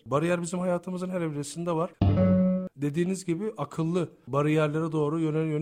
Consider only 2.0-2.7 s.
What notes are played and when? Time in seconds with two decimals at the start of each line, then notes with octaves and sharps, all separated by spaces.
2.01 G2
2.09 D3
2.17 F#3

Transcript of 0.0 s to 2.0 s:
Bariyer bizim hayatımızın her evresinde var.